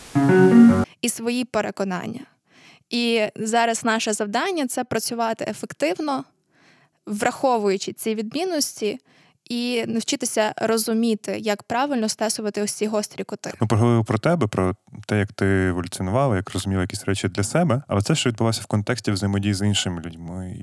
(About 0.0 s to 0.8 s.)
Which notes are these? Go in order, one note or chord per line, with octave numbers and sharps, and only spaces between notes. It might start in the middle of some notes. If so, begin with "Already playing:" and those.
C#3
F#3
A#3
F#2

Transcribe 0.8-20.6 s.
і свої переконання. І зараз наше завдання це працювати ефективно, враховуючи ці відмінності і навчитися розуміти, як правильно стесувати ось ці гострі коти. Ми поговорили про тебе, про те, як ти еволюціонувала, як розуміла якісь речі для себе, але це що відбувалося в контексті взаємодії з іншими людьми.